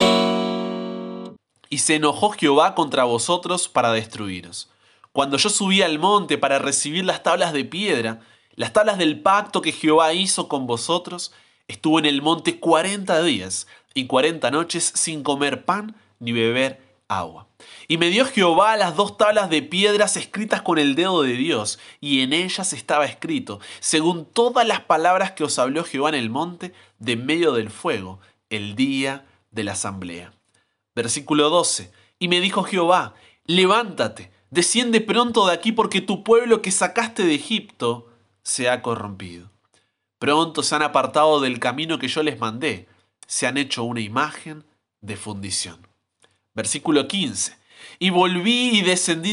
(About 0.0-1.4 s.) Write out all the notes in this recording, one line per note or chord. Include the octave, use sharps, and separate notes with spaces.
F#3 A#3 C#4 E4 F#4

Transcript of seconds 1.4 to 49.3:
y se enojó Jehová contra vosotros para destruiros. Cuando yo subí al monte para recibir las tablas de piedra, las tablas del pacto que Jehová hizo con vosotros, estuve en el monte cuarenta días y cuarenta noches sin comer pan ni beber agua. Y me dio Jehová las dos tablas de piedras escritas con el dedo de Dios, y en ellas estaba escrito, según todas las palabras que os habló Jehová en el monte, de medio del fuego, el día de la asamblea. Versículo 12. Y me dijo Jehová, levántate, desciende pronto de aquí, porque tu pueblo que sacaste de Egipto se ha corrompido. Pronto se han apartado del camino que yo les mandé, se han hecho una imagen de fundición. Versículo 15. Y volví y descendí